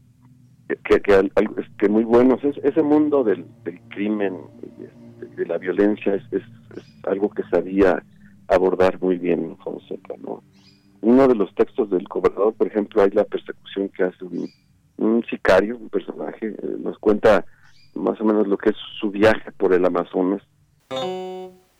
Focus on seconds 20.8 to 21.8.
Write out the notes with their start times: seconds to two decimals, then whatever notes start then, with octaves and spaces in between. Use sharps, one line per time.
20.91 C3
20.96 C4
21.02 F#3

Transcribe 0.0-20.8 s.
que, que, que muy buenos. Es, ese mundo del, del crimen, de, la violencia, es, es, algo que sabía abordar muy bien Fonseca, ¿no? Uno de los textos del cobrador, por ejemplo, hay la persecución que hace un, un sicario, un personaje, eh, nos cuenta más o menos lo que es su viaje por el Amazonas,